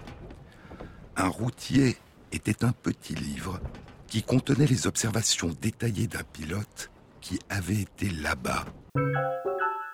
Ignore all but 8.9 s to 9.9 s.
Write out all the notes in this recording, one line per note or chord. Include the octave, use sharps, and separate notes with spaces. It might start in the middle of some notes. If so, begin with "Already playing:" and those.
C#3 B4 E6 G6 C#7
C5 F5 G5 E6 F#6 G#6
F#4 G4 C#5 F#5 E6
A5 E6 F#6 G#6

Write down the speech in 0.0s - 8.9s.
Un routier était un petit livre qui contenait les observations détaillées d'un pilote qui avait été là-bas